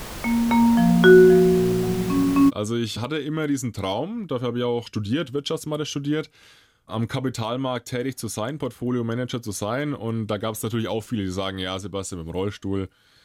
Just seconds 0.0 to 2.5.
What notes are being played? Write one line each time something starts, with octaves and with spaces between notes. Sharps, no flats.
A#3
A#3
F3
F#4
F3
A#2
F#3
C#4
C#4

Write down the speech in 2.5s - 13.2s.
Also ich hatte immer diesen Traum, dafür habe ich auch studiert, Wirtschaftsmathe studiert, am Kapitalmarkt tätig zu sein, Portfolio-Manager zu sein. Und da gab es natürlich auch viele, die sagen, ja, Sebastian, mit dem Rollstuhl,